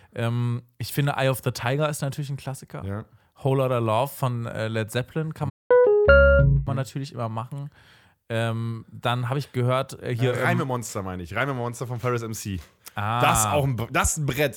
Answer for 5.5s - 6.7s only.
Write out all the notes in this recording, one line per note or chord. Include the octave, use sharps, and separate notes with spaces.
B4
G#4
C#2 C#5 F6
A1 C#3